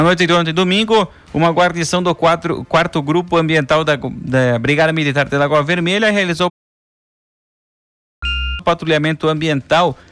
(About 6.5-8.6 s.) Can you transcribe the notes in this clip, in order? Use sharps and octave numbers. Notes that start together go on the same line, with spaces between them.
C2 F6 D#7 F7